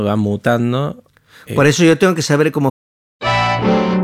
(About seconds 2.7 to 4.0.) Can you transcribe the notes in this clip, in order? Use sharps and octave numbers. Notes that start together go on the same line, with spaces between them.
A#1 D5 E5 F#5 G5 B5
F#3 G3 A3 C4 D4